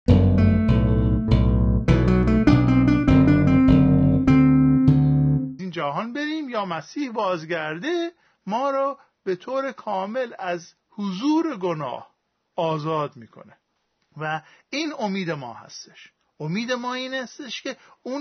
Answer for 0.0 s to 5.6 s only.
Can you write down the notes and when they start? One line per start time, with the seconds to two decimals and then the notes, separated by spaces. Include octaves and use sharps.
0.08 G1 F#2 D3 B3
0.38 A3
0.68 B1 A2
1.28 B1 A2
1.88 B1 B2 E3
2.08 F#3
2.27 A3
2.47 B1 B2 D4
2.68 C4
2.88 D4
3.08 F#1 F#2 D3 C4
3.27 D4
3.47 C4
3.68 F#1 F#2 D3
4.27 D2 D3 C4
4.87 D2 D3